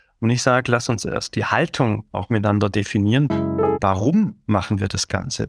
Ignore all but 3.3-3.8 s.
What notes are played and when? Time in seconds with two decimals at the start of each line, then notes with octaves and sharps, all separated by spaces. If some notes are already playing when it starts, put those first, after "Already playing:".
Already playing: F#2 C#3 G#3 E4
3.58 A4
3.63 G#4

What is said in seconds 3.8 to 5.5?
Warum machen wir das Ganze?